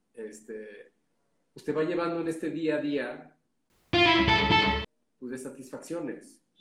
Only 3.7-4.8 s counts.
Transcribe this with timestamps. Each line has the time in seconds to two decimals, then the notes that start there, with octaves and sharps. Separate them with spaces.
3.94 F4
4.06 E4
4.28 A4
4.52 A4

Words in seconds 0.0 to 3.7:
Este, usted va llevando en este día a día,